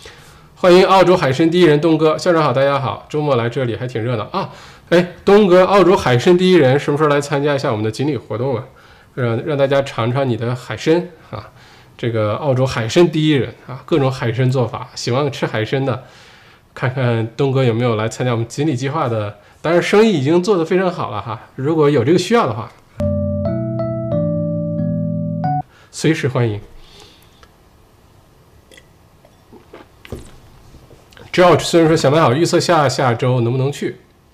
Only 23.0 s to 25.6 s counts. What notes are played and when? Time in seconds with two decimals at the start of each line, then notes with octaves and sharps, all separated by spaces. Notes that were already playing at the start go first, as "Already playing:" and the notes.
Already playing: F#2 D3 G#3 B3 D5
23.45 B2 F#3 A3 E4 E5
23.79 E5
24.12 G#2 E3 A3 D4 D5
24.78 A2 E3 G#3 B3
25.44 D3 C#4 F#5